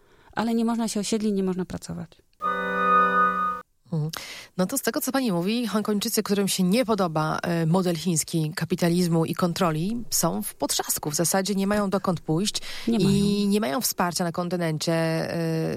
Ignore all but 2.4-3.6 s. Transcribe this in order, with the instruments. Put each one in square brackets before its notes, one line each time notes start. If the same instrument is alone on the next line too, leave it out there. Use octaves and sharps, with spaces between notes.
[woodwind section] C3 F#3 B4 D5 D#6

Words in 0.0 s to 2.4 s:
ale nie można się osiedlić, nie można pracować.